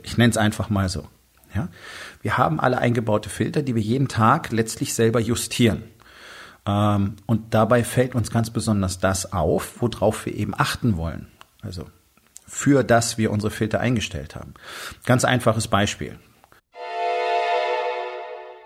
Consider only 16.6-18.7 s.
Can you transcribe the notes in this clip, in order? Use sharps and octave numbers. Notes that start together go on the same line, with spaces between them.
F#4 A4 B4 D#5 F5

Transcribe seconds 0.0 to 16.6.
Ich nenne es einfach mal so. Ja? Wir haben alle eingebaute Filter, die wir jeden Tag letztlich selber justieren. Ähm, und dabei fällt uns ganz besonders das auf, worauf wir eben achten wollen. Also für das wir unsere Filter eingestellt haben. Ganz einfaches Beispiel.